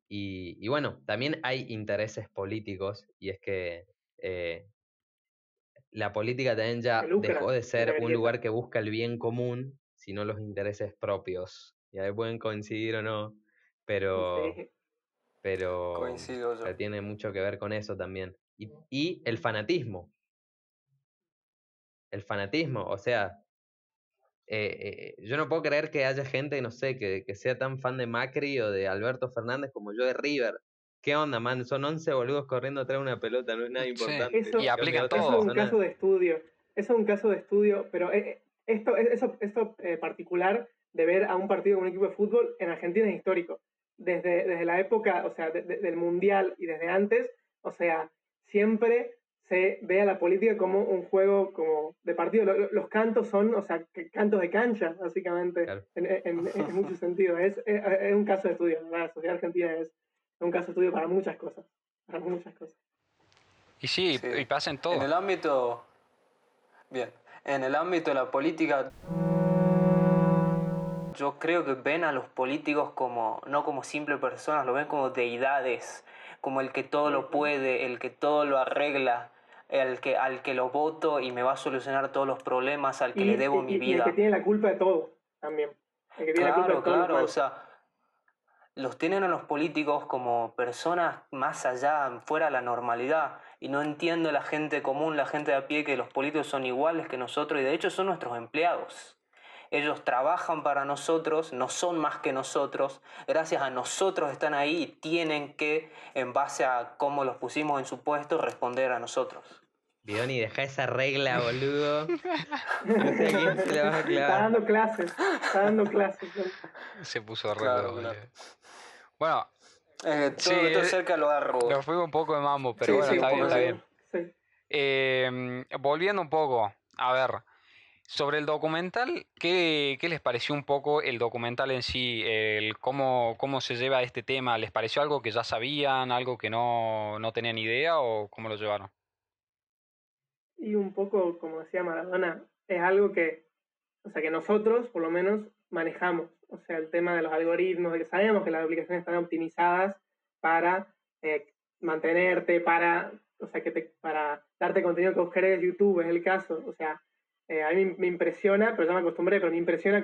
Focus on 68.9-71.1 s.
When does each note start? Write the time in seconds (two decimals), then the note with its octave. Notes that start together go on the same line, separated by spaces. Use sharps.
69.06 E3 F#3